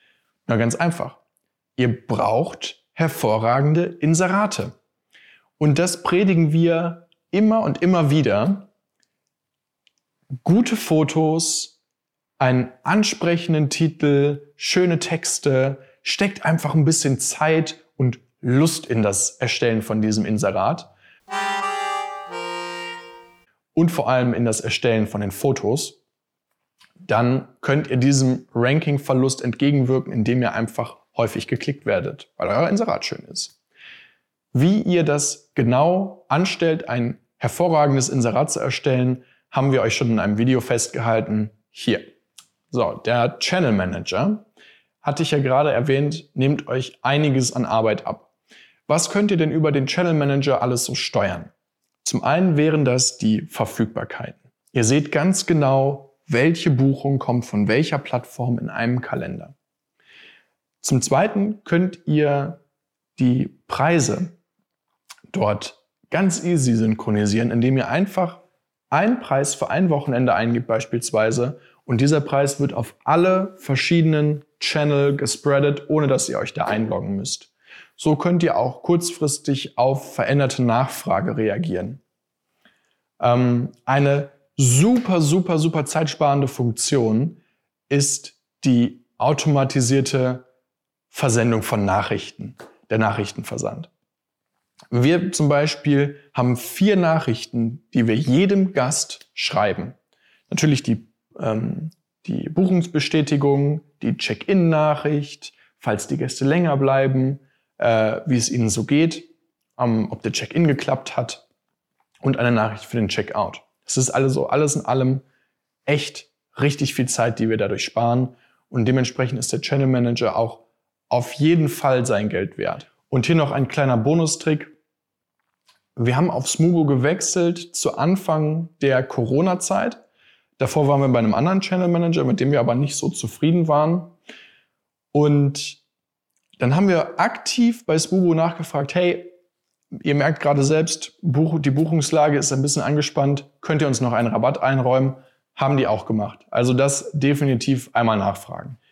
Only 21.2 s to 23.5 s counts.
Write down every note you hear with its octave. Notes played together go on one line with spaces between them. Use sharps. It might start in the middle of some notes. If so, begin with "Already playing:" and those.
G3 G#3 G4
G4 G#4 D5
F3 A#4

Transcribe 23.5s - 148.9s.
und vor allem in das Erstellen von den Fotos. Dann könnt ihr diesem Ranking-Verlust entgegenwirken, indem ihr einfach häufig geklickt werdet, weil euer Inserat schön ist. Wie ihr das genau anstellt, ein hervorragendes Inserat zu erstellen, haben wir euch schon in einem Video festgehalten. Hier. So, der Channel Manager, hatte ich ja gerade erwähnt, nehmt euch einiges an Arbeit ab. Was könnt ihr denn über den Channel Manager alles so steuern? Zum einen wären das die Verfügbarkeiten. Ihr seht ganz genau, welche Buchung kommt von welcher Plattform in einem Kalender. Zum Zweiten könnt ihr die Preise dort ganz easy synchronisieren, indem ihr einfach einen Preis für ein Wochenende eingibt beispielsweise und dieser Preis wird auf alle verschiedenen Channel gespreadet, ohne dass ihr euch da einloggen müsst. So könnt ihr auch kurzfristig auf veränderte Nachfrage reagieren. Ähm, eine super, super, super zeitsparende Funktion ist die automatisierte Versendung von Nachrichten, der Nachrichtenversand. Wir zum Beispiel haben vier Nachrichten, die wir jedem Gast schreiben. Natürlich die, ähm, die Buchungsbestätigung, die Check-in-Nachricht, falls die Gäste länger bleiben, äh, wie es ihnen so geht, ähm, ob der Check-in geklappt hat und eine Nachricht für den Check-out. Das ist also alles in allem echt richtig viel Zeit, die wir dadurch sparen. Und dementsprechend ist der Channel Manager auch auf jeden Fall sein Geld wert. Und hier noch ein kleiner Bonustrick. Wir haben auf Smugo gewechselt zu Anfang der Corona-Zeit. Davor waren wir bei einem anderen Channel Manager, mit dem wir aber nicht so zufrieden waren. Und dann haben wir aktiv bei Smugo nachgefragt, hey, ihr merkt gerade selbst, die Buchungslage ist ein bisschen angespannt, könnt ihr uns noch einen Rabatt einräumen? Haben die auch gemacht. Also das definitiv einmal nachfragen.